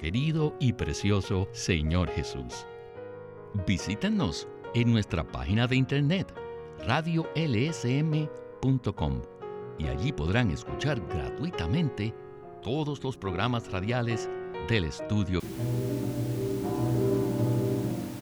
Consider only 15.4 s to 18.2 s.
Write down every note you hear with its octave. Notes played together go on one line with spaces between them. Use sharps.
C2
B2
G3
D4
C2
B2
G3
D4
C2
B2
G3
D4
C2
B2
G3
D4
G1